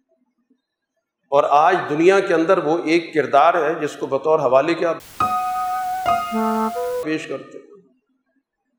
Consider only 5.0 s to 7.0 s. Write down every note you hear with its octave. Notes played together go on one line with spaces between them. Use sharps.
F#5 D#6
F5 D#6
A3
B4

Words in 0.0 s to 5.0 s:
اور آج دنیا کے اندر وہ ایک کردار ہے جس کو بطور حوالے کے آپ